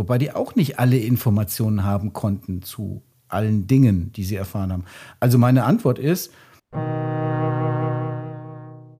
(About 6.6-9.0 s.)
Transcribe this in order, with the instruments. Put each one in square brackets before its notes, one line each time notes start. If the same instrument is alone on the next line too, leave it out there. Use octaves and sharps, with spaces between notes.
[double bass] B2 D#3